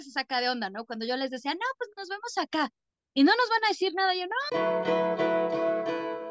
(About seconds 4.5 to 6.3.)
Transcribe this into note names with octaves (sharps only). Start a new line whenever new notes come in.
F#3 A3 E4 B4
F#3 A3 E4 B4
F#3 A3 E4 B4
F#3 A3 E4 B4
A3 E4 B4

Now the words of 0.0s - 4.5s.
se saca de onda, ¿no? Cuando yo les decía, no, pues nos vemos acá. Y no nos van a decir nada. Yo, no,